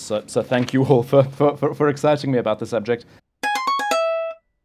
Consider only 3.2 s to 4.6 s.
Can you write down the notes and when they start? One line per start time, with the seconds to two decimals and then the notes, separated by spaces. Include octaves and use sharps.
3.43 G#5
3.55 C6
3.67 C#6
3.79 G#5
3.91 E5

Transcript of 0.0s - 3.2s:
So, so thank you all for, for, for, for, exciting me about the subject.